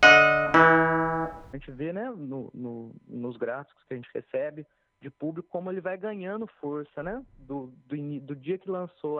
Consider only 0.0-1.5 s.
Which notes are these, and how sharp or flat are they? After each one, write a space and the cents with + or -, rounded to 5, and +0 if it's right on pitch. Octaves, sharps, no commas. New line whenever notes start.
D3 +0 D#5 +0 F#5 -30
E3 -20 E4 -45